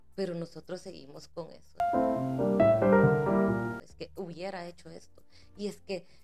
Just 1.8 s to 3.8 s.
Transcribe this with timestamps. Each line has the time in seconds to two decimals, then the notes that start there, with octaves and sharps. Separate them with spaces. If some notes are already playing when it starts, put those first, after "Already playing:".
Already playing: F5
1.93 A3 C4 E4
2.16 C3
2.38 G3 A#3 D4
2.60 A2 E5
2.81 G3 D4 C5
2.92 A#4
3.03 D3
3.26 G3 A#3 E4
3.48 A#2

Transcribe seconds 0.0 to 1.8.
pero nosotros seguimos con eso.